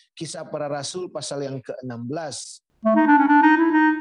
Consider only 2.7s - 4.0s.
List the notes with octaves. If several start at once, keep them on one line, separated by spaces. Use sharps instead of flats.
A3
D#4
D4
C#4
D4
D#4
E4
D#4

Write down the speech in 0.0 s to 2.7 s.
Kisah para Rasul pasal yang ke-16